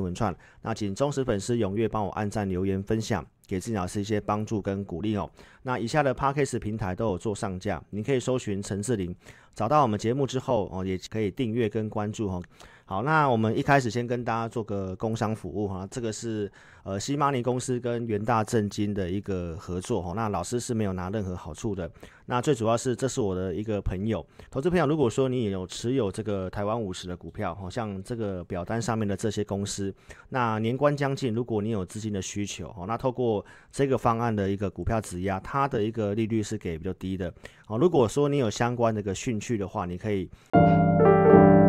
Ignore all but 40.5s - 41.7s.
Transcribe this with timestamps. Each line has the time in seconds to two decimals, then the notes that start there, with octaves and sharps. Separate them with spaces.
40.53 A1 G2 G3 D4 F5
41.00 A4
41.05 G4
41.25 A4
41.30 A1 G2 G3 D4 G4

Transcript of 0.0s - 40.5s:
文串，那请忠实粉丝踊跃帮我按赞、留言、分享，给志老师一些帮助跟鼓励哦。那以下的 parkas 平台都有做上架，你可以搜寻陈志玲，找到我们节目之后哦，也可以订阅跟关注哦。好，那我们一开始先跟大家做个工商服务哈，这个是呃西马尼公司跟元大正金的一个合作哈，那老师是没有拿任何好处的，那最主要是这是我的一个朋友，投资朋友，如果说你有持有这个台湾五十的股票，好像这个表单上面的这些公司，那年关将近，如果你有资金的需求哦，那透过这个方案的一个股票质押，它的一个利率是给比较低的哦，如果说你有相关的一个兴趣的话，你可以。